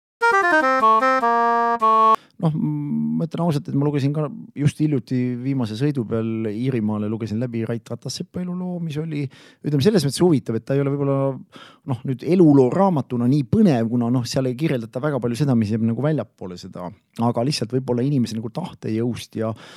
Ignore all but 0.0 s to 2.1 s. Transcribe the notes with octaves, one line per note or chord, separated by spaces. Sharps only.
A#4
G4
F4
D#4
C4
A3
C4
A#3
A3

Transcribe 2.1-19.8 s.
noh, ma ütlen ausalt, et ma lugesin ka just hiljuti viimase sõidu peal Iirimaale lugesin läbi Rait Ratassepa eluloo, mis oli ütleme selles mõttes huvitav, et ta ei ole võib-olla noh, nüüd eluloo raamatuna nii põnev, kuna noh, seal ei kirjeldata väga palju seda, mis jääb nagu väljapoole seda, aga lihtsalt võib-olla inimese nagu tahtejõust ja